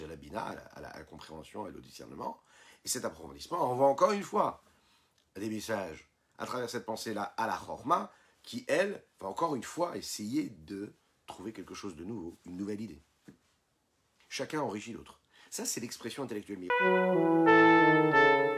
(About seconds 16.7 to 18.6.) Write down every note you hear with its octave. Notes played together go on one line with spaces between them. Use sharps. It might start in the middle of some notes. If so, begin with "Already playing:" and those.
Already playing: B4
F#3
E3
A4
D#3
C#3 A4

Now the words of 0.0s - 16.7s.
à la bina, à la, compréhension, et au discernement. Et cet approfondissement envoie encore une fois des messages à travers cette pensée-là à la chorma qui elle va encore une fois essayer de trouver quelque chose de nouveau, une nouvelle idée. Chacun enrichit l'autre. Ça, c'est l'expression intellectuelle, mais